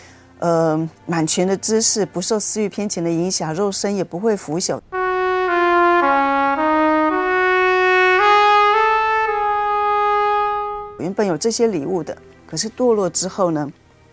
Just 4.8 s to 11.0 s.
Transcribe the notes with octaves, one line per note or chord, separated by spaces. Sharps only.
F#4
F4
C#4
D#4
F#4
G#4
A4
G#4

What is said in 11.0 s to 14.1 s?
原本有这些礼物的，可是堕落之后呢，